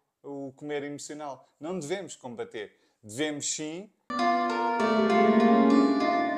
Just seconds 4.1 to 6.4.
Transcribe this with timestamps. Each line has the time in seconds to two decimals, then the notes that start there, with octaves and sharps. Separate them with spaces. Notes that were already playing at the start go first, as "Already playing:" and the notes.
Already playing: B3 D5
4.19 F4
4.50 A#4
4.79 A3 D5
4.97 G3
5.02 G#3
5.10 A3 F4
5.24 A#3
5.40 F4
5.48 C#4
5.70 D4 D5
6.00 D#4 F4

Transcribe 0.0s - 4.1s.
o comer emocional. Não devemos combater. Devemos sim,